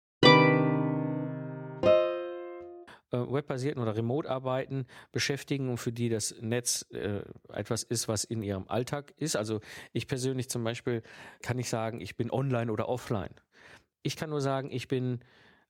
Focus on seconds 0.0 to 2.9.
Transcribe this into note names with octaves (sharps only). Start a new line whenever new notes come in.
C3 D#3 D4 B4 B5 D6
F4 C5 D#5 E6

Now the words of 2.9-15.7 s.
äh, webbasierten oder Remote-Arbeiten beschäftigen und für die das Netz äh, etwas ist, was in ihrem Alltag ist. Also ich persönlich zum Beispiel kann ich sagen, ich bin online oder offline. Ich kann nur sagen, ich bin